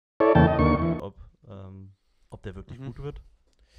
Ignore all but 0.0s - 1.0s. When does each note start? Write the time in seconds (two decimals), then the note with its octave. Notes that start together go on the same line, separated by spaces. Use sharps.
0.20 E4 A4 C#5 D5
0.35 E2 C#3 E3 A#3 G5 A5
0.47 D#5
0.59 D#2 D3 A#3 C#6
0.82 E3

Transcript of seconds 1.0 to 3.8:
ob, ähm, ob der wirklich Mhm. gut wird.